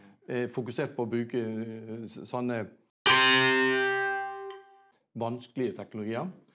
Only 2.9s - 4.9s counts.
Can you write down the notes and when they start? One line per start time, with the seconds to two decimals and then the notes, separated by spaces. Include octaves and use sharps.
3.07 G4 C6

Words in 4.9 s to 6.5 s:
vanskelige teknologier.